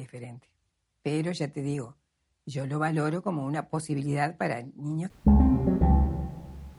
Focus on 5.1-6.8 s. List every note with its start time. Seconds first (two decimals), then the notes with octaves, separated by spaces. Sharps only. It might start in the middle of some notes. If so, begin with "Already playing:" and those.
5.26 C#2 G#3
5.40 C4
5.53 C3
5.67 F#3
5.81 C#2 E3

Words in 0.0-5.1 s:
diferente. Pero ya te digo, yo lo valoro como una posibilidad para niños